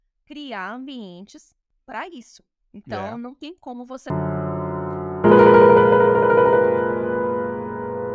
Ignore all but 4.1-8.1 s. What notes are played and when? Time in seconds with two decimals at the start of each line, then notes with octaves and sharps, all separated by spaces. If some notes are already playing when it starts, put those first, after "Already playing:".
Already playing: F#2 D3 F3
5.24 A#2 F3 G#3 A#4
5.31 B4
5.39 A#4
5.47 B4
5.54 A#4
5.62 B4
5.69 A#4
5.77 B4
5.84 A#4
5.92 B4
6.00 A#4
6.07 B4
6.15 A#4
6.22 B4
6.30 A#4
6.37 B4
6.45 A#4
6.53 B4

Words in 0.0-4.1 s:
criar ambientes para isso. Então, é. não tem como você